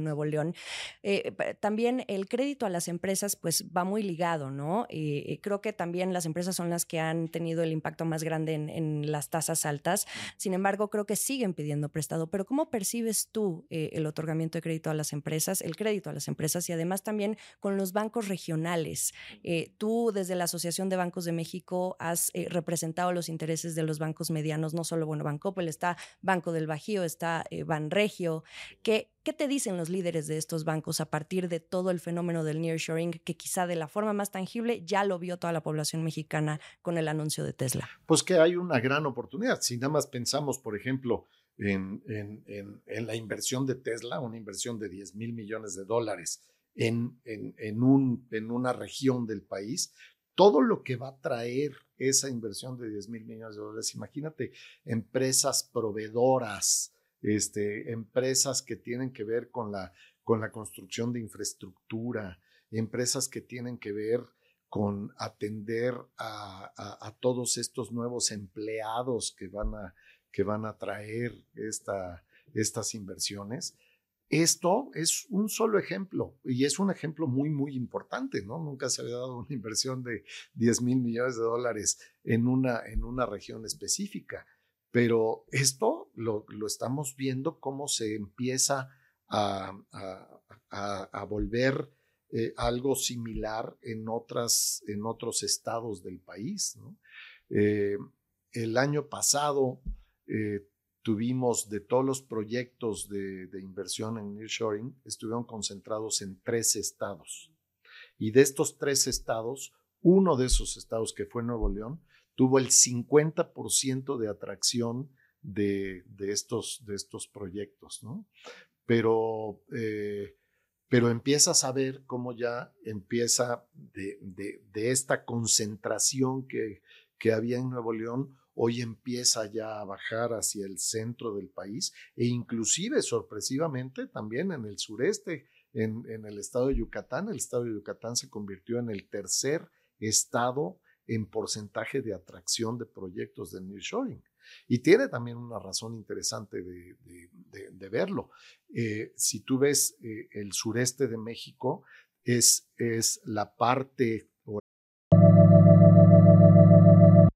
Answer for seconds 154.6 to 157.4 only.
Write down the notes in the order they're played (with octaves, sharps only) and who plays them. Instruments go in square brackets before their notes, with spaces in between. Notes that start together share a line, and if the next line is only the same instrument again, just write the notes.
[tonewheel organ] G#2 D#3 F3 D5 E5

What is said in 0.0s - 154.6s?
Nuevo León, eh, también el crédito a las empresas pues va muy ligado, ¿no? Y, creo que también las empresas son las que han tenido el impacto más grande en, las tasas altas. Sin embargo, creo que siguen pidiendo prestado. Pero ¿cómo percibes tú eh, el otorgamiento de crédito a las empresas, el crédito a las empresas y además también con los bancos regionales? tú desde la Asociación de Bancos de México, has eh, representado los intereses de los bancos medianos, no solo, bueno, Bancoppel, está Banco del Bajío, está eh, Banregio. ¿Qué, ¿Qué te dicen los líderes de estos bancos a partir de todo el fenómeno del nearshoring, que quizá de la forma más tangible ya lo vio toda la población mexicana con el anuncio de Tesla? Pues que hay una gran oportunidad. Si nada más pensamos, por ejemplo, en, en, en, la inversión de Tesla, una inversión de 10 mil millones de dólares en, un, en una región del país, todo lo que va a traer esa inversión de 10 mil millones de dólares, imagínate, empresas proveedoras, este, empresas que tienen que ver con la, con la construcción de infraestructura, empresas que tienen que ver con atender a, todos estos nuevos empleados que van a, que van a traer esta, estas inversiones. Esto es un solo ejemplo y es un ejemplo muy, muy importante, ¿no? Nunca se había dado una inversión de 10 mil millones de dólares en una, en una región específica, pero esto lo, estamos viendo cómo se empieza a, volver eh, algo similar en, otras, en otros estados del país. Eh, el año pasado eh, tuvimos de todos los proyectos de, inversión en nearshoring, estuvieron concentrados en tres estados. Y de estos tres estados, uno de esos estados que fue Nuevo León, tuvo el 50% de atracción de, estos, de estos proyectos, ¿no? Pero, eh, pero empiezas a ver cómo ya empieza de, esta concentración que, que había en Nuevo León, hoy empieza ya a bajar hacia el centro del país e inclusive sorpresivamente también en el sureste, en, el estado de Yucatán. El estado de Yucatán se convirtió en el tercer estado en porcentaje de atracción de proyectos de nearshoring. Y tiene también una razón interesante de, verlo. Eh, si tú ves eh, el sureste de México, es, es la parte o